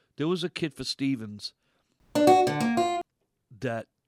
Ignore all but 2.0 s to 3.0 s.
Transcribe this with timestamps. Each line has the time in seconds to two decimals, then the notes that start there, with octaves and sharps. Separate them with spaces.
2.15 D4
2.27 F#4
2.47 D3
2.60 A#3
2.77 F4